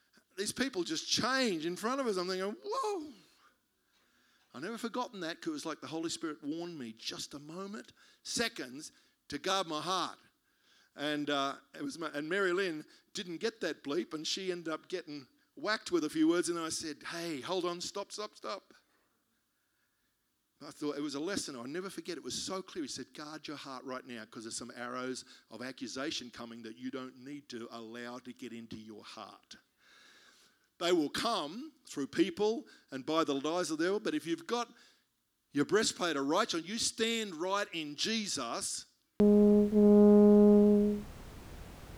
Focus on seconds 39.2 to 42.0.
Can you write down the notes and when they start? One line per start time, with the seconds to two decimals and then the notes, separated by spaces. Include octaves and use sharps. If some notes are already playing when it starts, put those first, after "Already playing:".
Already playing: G#3
39.74 G#3